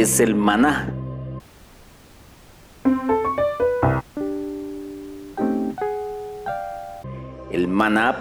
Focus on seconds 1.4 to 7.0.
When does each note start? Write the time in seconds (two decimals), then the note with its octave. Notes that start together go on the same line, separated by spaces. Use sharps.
2.85 C4
3.09 A4
3.25 C#6
3.38 D5
3.60 B4
3.82 C2
4.17 D4 G4
5.37 A3 C4 C#4 D#4 G4 G5
5.78 G#4 F#5
6.46 D5 F5 G5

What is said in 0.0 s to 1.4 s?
es el maná.